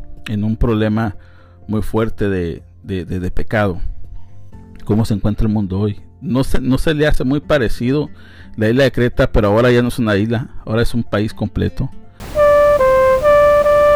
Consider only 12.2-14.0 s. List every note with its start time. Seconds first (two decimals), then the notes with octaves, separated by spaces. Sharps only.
12.37 D5
12.79 C5
13.23 D5
13.64 D5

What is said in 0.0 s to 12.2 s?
en un problema muy fuerte de, de, pecado. Cómo se encuentra el mundo hoy. No se, no se le hace muy parecido la isla de Creta, pero ahora ya no es una isla, ahora es un país completo,